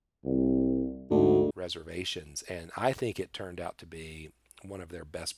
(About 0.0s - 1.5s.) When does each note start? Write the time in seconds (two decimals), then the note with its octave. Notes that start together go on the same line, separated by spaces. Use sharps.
0.25 C2
1.11 D2 G#2